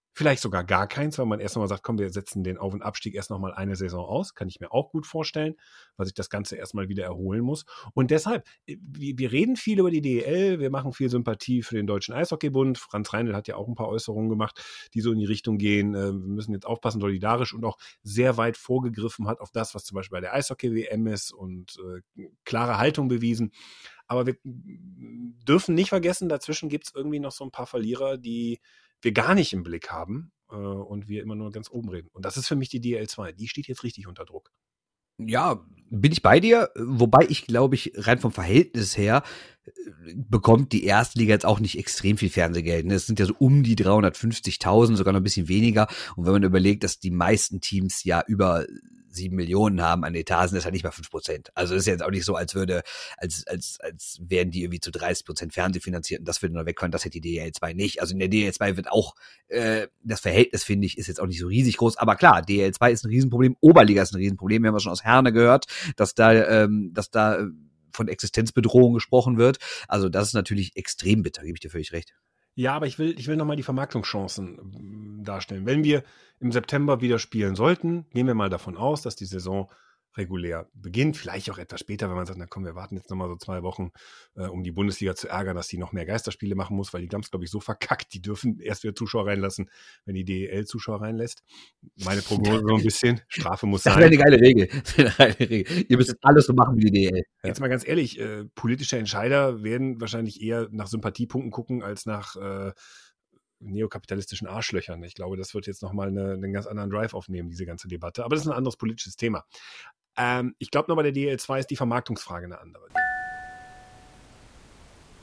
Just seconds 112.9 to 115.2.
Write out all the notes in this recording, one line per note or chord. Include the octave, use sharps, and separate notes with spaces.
F#5 F#6 A6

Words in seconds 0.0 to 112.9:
Vielleicht sogar gar keins, weil man erst nochmal sagt, komm, wir setzen den Auf- und Abstieg erst nochmal eine Saison aus. Kann ich mir auch gut vorstellen, weil sich das Ganze erstmal wieder erholen muss. Und deshalb, äh, wir, wir reden viel über die DEL, wir machen viel Sympathie für den Deutschen Eishockeybund. Franz Reindl hat ja auch ein paar Äußerungen gemacht, die so in die Richtung gehen, äh, wir müssen jetzt aufpassen, solidarisch und auch sehr weit vorgegriffen hat auf das, was zum Beispiel bei der Eishockey-WM ist und äh, klare Haltung bewiesen. Aber wir dürfen nicht vergessen, dazwischen gibt es irgendwie noch so ein paar Verlierer, die wir gar nicht im Blick haben äh, und wir immer nur ganz oben reden. Und das ist für mich die DL2. Die steht jetzt richtig unter Druck. Ja, bin ich bei dir, wobei ich glaube ich rein vom Verhältnis her äh, bekommt die erste Liga jetzt auch nicht extrem viel Fernsehgeld. Ne? Es sind ja so um die 350.000, sogar noch ein bisschen weniger. Und wenn man überlegt, dass die meisten Teams ja über sieben Millionen haben an Etat, sind das halt nicht mal fünf Prozent. Also es ist jetzt auch nicht so, als würde, als, als, als wären die irgendwie zu 30 Prozent Fernsehfinanziert und das würde nur wegkommen, das hätte die DL2 nicht. Also in der DL2 wird auch, äh, das Verhältnis, finde ich, ist jetzt auch nicht so riesig groß. Aber klar, DL2 ist ein Riesenproblem, Oberliga ist ein Riesenproblem. Wir haben ja schon aus Herne gehört, dass da, ähm, dass da äh, von Existenzbedrohung gesprochen wird. Also das ist natürlich extrem bitter, gebe ich dir völlig recht. Ja, aber ich will, ich will nochmal die Vermarktungschancen mm, darstellen. Wenn wir im September wieder spielen sollten, gehen wir mal davon aus, dass die Saison regulär beginnt, vielleicht auch etwas später, wenn man sagt, na komm, wir warten jetzt nochmal so zwei Wochen, äh, um die Bundesliga zu ärgern, dass die noch mehr Geisterspiele machen muss, weil die haben es, glaube ich, so verkackt, die dürfen erst wieder Zuschauer reinlassen, wenn die DEL Zuschauer reinlässt. Meine Prognose so ein bisschen, Strafe muss das sein. Das wäre eine geile Regel. Eine geile Regel. Ihr müsst alles so machen wie die DEL. Jetzt mal ganz ehrlich, äh, politische Entscheider werden wahrscheinlich eher nach Sympathiepunkten gucken, als nach äh, neokapitalistischen Arschlöchern. Ich glaube, das wird jetzt nochmal eine, einen ganz anderen Drive aufnehmen, diese ganze Debatte. Aber das ist ein anderes politisches Thema. Ähm, ich glaube, bei der DL2 ist die Vermarktungsfrage eine andere.